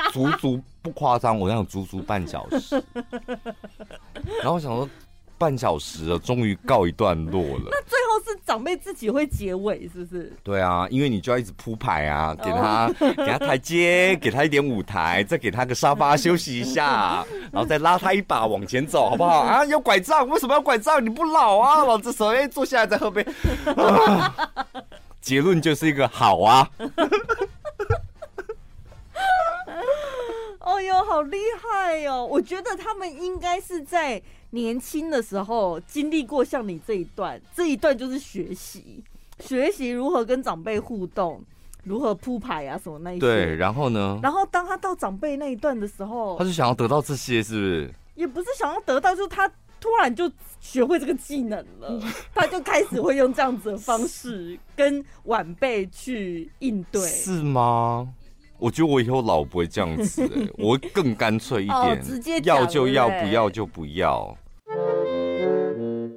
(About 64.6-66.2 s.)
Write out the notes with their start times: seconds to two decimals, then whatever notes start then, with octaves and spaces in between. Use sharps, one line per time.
64.69 D3 F3 A4
64.86 A#4
65.02 F2 C5
65.36 F#3
65.41 D3
65.71 A#2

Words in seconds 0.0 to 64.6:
足足不夸张，我想足足半小时。然后我想说。半小时了，终于告一段落了。那最后是长辈自己会结尾，是不是？对啊，因为你就要一直铺排啊，给他、oh. 给他台阶， 给他一点舞台，再给他个沙发休息一下， 然后再拉他一把往前走，好不好？啊，有拐杖，为什么要拐杖？你不老啊？老子手哎，坐下来再喝杯。啊、结论就是一个好啊。哦哟，好厉害哟、哦！我觉得他们应该是在年轻的时候经历过像你这一段，这一段就是学习，学习如何跟长辈互动，如何铺排啊什么那一些。对，然后呢？然后当他到长辈那一段的时候，他就想要得到这些，是不是？也不是想要得到，就是他突然就学会这个技能了，他就开始会用这样子的方式跟晚辈去应对，是吗？我觉得我以后老不会这样子、欸，我会更干脆一点， 哦、直接要就要，不要就不要，